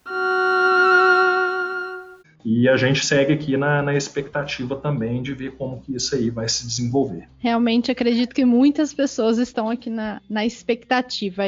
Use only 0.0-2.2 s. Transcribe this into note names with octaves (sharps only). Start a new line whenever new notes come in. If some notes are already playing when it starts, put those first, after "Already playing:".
F#4 F6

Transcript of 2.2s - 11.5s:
E a gente segue aqui na, na, expectativa também de ver como que isso aí vai se desenvolver. Realmente acredito que muitas pessoas estão aqui na, na expectativa.